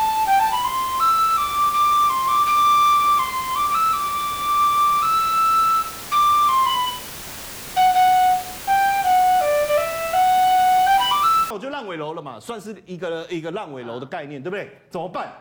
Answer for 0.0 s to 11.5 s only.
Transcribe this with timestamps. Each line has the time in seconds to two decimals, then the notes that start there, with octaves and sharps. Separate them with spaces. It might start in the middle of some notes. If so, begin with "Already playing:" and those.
Already playing: A5
0.26 G5
0.39 A5
0.51 B5
0.64 C6
0.99 E6
1.37 D6
1.72 D6
2.09 C6
2.27 D6
2.46 D6
3.18 C6
3.55 D6
3.70 D6
3.74 E6
3.92 D6
5.02 E6
6.11 D6
6.48 C6
6.65 B5
7.76 F#5
7.94 F#5
8.67 G5
9.03 F#5
9.40 D5
9.67 D5
9.77 E5
10.13 F#5
10.86 G5
10.99 B5
11.11 D6
11.23 E6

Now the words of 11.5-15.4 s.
我就烂尾楼了嘛，算是一个一个烂尾楼的概念，对不对？怎么办？